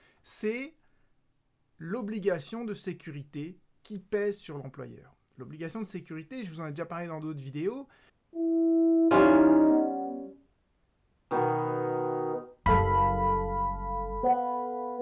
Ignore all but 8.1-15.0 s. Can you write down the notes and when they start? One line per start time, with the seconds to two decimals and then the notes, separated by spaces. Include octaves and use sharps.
8.35 E4
9.11 E3 G3 C#4 D#4 F4
9.68 B3
11.31 B2 D#3 B3 D#4
12.66 F#1 G3 A4 F5 B5
14.23 B3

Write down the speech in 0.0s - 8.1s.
c'est l'obligation de sécurité qui pèse sur l'employeur. L'obligation de sécurité, je vous en ai déjà parlé dans d'autres vidéos,